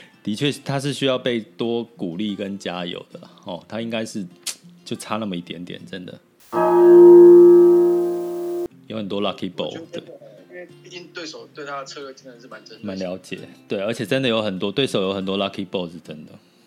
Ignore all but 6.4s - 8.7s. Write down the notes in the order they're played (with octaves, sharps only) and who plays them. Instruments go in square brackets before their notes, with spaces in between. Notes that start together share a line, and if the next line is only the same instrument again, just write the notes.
[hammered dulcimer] A#2 F3 D#4 G#5